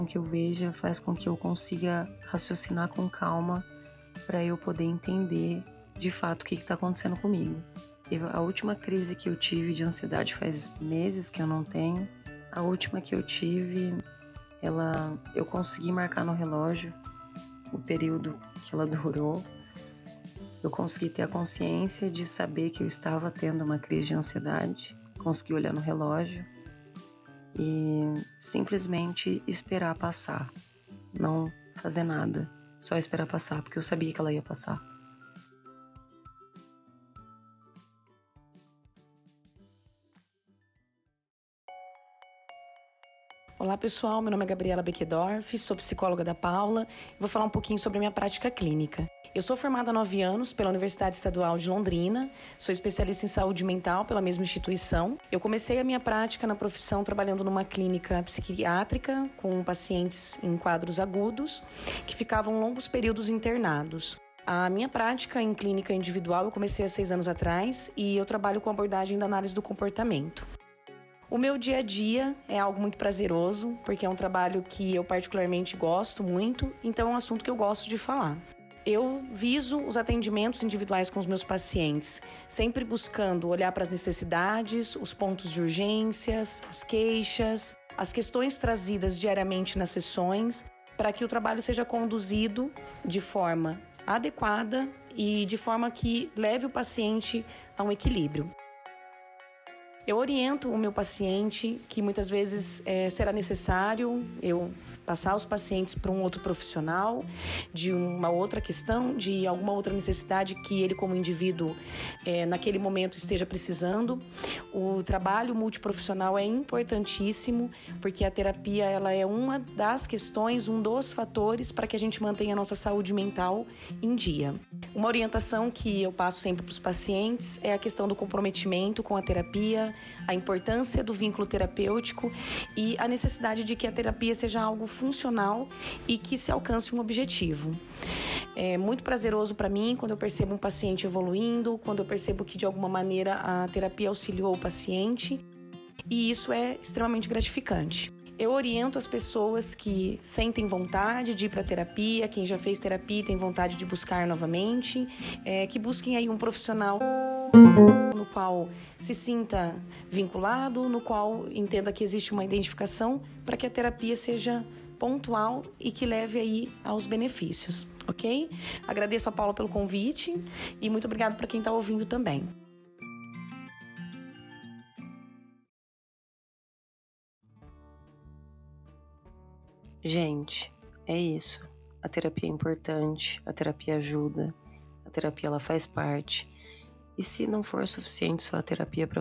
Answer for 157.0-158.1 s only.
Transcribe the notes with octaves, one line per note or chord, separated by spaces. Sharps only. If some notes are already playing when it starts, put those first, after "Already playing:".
Already playing: C4
A#3
F3
G#3
C4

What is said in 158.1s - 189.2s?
no qual se sinta vinculado, no qual entenda que existe uma identificação para que a terapia seja pontual e que leve aí aos benefícios, ok? Agradeço a Paula pelo convite e muito obrigado para quem está ouvindo também. Gente, é isso. A terapia é importante, a terapia ajuda, a terapia ela faz parte. E se não for suficiente só a terapia para